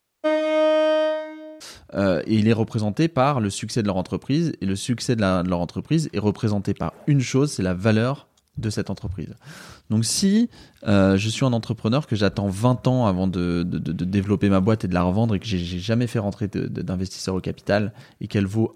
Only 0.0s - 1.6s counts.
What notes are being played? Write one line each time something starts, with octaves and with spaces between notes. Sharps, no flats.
D#4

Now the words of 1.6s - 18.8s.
Euh, et il est représenté par le succès de leur entreprise. Et le succès de, leur entreprise est représenté par une chose, c'est la valeur de cette entreprise. Donc si euh, je suis un entrepreneur que j'attends 20 ans avant de, développer ma boîte et de la revendre et que j'ai jamais fait rentrer d'investisseurs au capital et qu'elle vaut